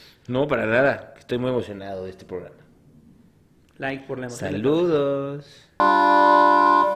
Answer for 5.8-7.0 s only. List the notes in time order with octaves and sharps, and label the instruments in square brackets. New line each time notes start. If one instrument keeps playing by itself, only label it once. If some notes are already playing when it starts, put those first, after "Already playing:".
Already playing: [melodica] G3 D4 F4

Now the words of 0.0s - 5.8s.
No, para nada. Estoy muy emocionado de este programa. Like por la emoción. Saludos.